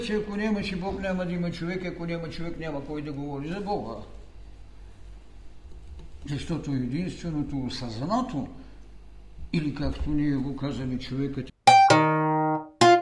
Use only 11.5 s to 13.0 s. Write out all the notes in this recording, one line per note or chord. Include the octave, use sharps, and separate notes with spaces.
G5
D#3
F4